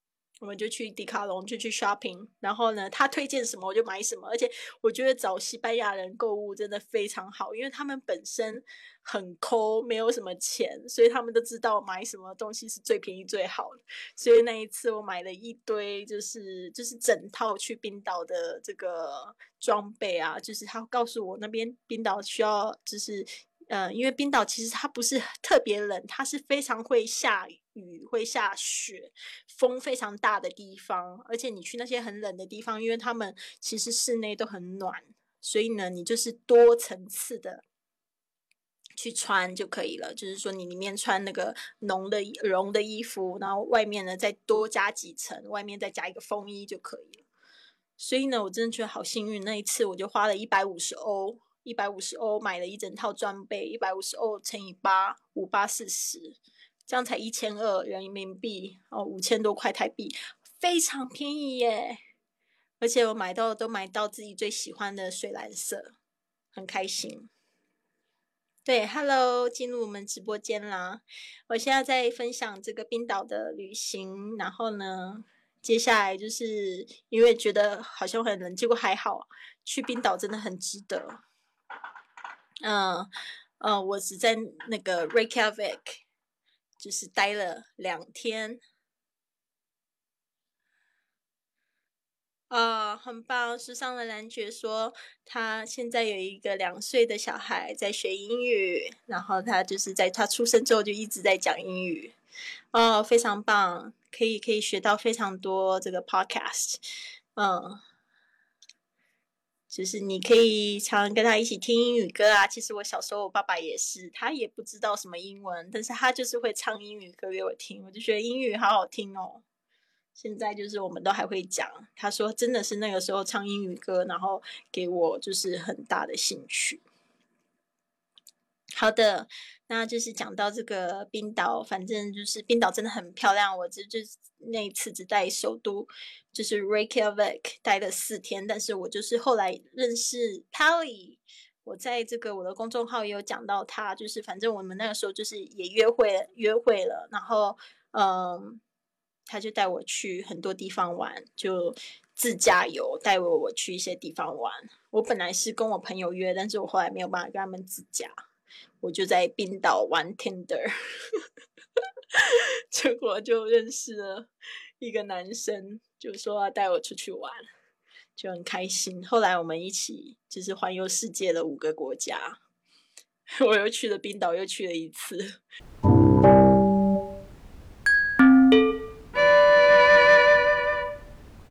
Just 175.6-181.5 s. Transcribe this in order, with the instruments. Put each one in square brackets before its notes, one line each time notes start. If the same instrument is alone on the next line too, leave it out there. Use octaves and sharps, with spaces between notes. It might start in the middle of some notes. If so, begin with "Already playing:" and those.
[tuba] C2 [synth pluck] G2 A#2 [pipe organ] D4 E4
[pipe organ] G3 [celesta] G4 D5 G#5
[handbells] G#6
C4
A4
[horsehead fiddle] B4 D5